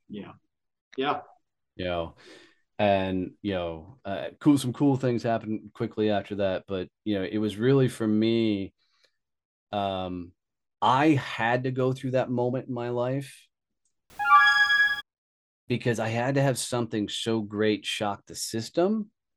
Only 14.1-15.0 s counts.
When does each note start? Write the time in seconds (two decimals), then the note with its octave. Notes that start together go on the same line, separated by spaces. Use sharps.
14.19 G#5
14.24 F6
14.30 D6
14.35 G#6